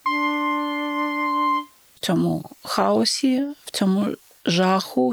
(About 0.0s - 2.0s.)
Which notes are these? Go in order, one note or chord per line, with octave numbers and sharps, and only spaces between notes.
D4 C6